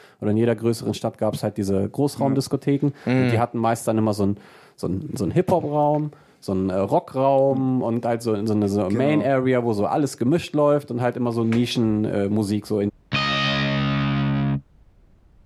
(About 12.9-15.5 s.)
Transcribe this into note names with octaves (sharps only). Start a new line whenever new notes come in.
C#2 D#5